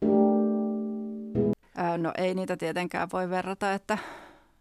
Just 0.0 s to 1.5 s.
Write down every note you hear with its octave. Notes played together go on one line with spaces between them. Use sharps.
A3 D4 G4 A#4
B2 G#3 B3 E4 G#4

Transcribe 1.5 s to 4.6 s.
no ei niitä tietenkään voi verrata, että,